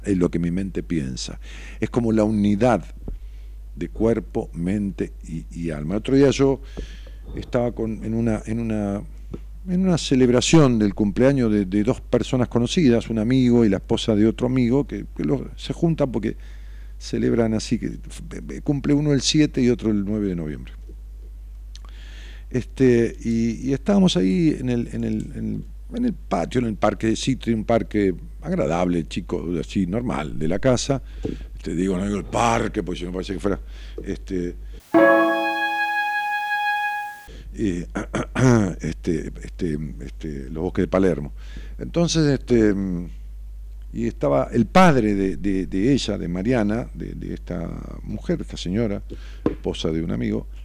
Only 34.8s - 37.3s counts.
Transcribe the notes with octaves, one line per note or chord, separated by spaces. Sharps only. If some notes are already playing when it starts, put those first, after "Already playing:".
E4 C#5 G#5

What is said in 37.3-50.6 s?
este, este, este, los bosques de Palermo. Entonces, este, y estaba el padre de, de, ella, de Mariana, de, de, esta mujer, esta señora, esposa de un amigo,